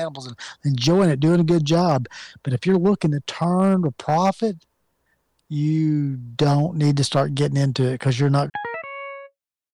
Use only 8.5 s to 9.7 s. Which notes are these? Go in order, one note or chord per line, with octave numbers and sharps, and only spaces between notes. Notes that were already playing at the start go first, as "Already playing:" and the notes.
G#5
A#4
E5
C#5